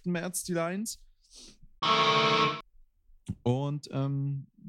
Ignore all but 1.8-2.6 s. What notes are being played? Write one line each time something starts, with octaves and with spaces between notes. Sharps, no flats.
D#3 A3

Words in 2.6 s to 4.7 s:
Und ähm,